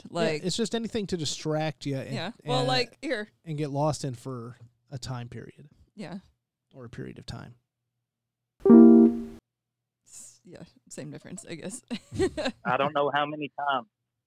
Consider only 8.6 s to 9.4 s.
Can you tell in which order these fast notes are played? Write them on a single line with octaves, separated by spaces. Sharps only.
G4 A#3 E4